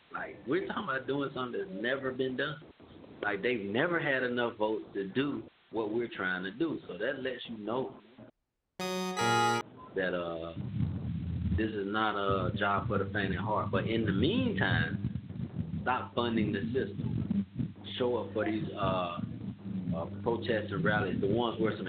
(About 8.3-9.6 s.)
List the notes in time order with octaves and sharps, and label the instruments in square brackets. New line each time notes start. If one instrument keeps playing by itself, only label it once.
[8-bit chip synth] F#3 D#6
[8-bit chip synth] A#2 A#4 B6 [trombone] G#4